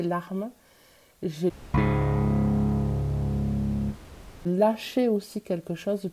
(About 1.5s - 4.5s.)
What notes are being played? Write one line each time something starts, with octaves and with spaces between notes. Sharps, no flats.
C#2 G#2